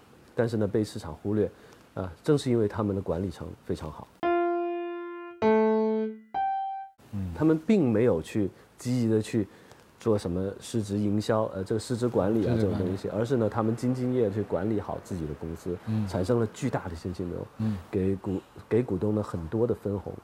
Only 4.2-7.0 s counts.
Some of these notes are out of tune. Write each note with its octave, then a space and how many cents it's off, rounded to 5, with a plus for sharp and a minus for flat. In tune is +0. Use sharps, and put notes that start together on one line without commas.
F4 -15
A3 -10
G5 -15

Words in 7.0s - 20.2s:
嗯，他们并没有去积极的去。做什么市值营销，呃，这个市值管理啊这种东西，而是呢，他们兢兢业业去管理好自己的公司，产生了巨大的现金流，给股给股东呢很多的分红。